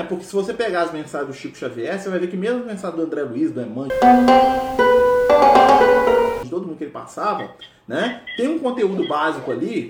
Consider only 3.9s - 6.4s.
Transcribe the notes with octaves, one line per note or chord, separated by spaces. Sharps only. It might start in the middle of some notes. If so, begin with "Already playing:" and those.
Already playing: C5
B3
C4
B4
D4
C#4
C4
C#4
B4
A#4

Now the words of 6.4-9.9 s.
de todo mundo que ele passava, né? tem um conteúdo básico ali,